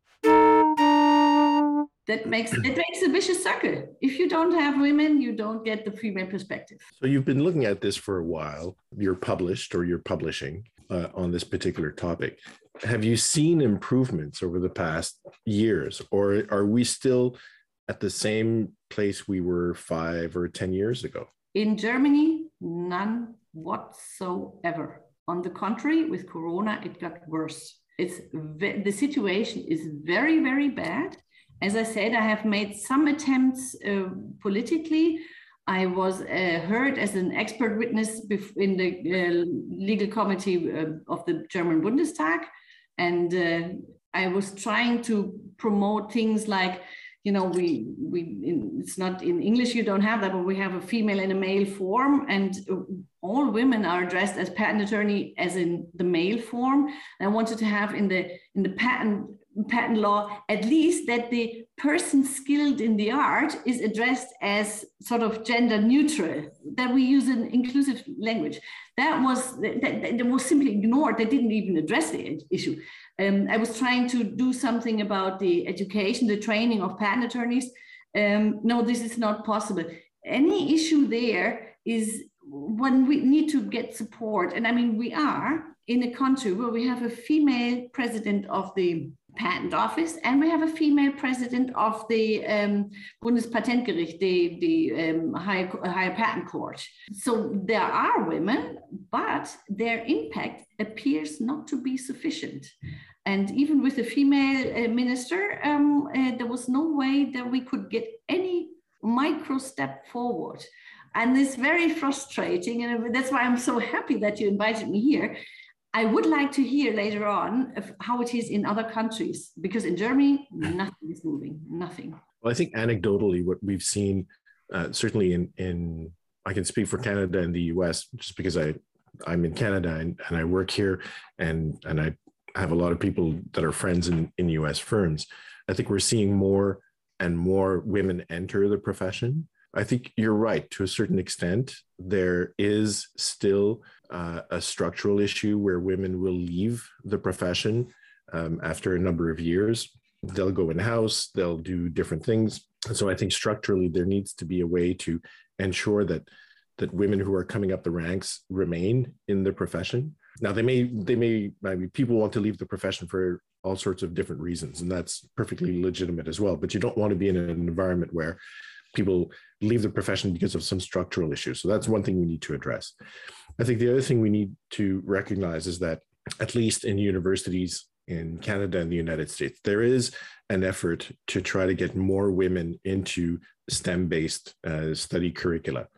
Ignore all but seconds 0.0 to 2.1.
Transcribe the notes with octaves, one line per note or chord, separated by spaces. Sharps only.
D#4 A4
D4 A#5